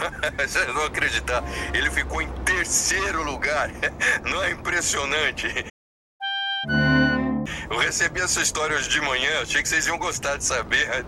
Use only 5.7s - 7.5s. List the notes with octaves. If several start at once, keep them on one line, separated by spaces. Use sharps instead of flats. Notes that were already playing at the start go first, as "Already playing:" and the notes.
G5
D2 C4 F#6